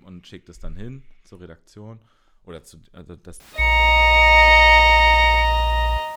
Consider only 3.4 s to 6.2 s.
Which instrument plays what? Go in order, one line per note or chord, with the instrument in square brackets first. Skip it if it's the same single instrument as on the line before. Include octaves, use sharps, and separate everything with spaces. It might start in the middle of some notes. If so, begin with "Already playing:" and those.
[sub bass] A#1 [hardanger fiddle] D#5 A#5 [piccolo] C#7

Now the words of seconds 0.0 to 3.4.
und schickt es dann hin zur Redaktion oder zu, also dass